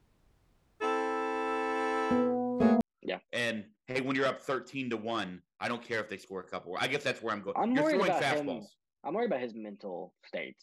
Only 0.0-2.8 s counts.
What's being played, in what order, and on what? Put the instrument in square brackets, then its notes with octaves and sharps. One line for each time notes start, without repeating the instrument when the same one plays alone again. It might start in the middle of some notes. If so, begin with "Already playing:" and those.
[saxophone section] C4 E4 A4
[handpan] B3
[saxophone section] F#3 G#4 [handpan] A3 A#3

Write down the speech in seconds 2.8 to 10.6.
Yeah. And hey, when you're up 13 to 1, I don't care if they score a couple. I guess that's where I'm going. I'm you're worried throwing about him. fastballs. I'm worried about his mental state.